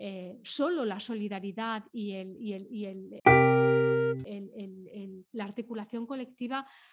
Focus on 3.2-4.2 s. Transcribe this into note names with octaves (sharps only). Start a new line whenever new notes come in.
C3 G4 A#4 B6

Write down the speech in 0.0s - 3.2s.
solo la solidaridad y,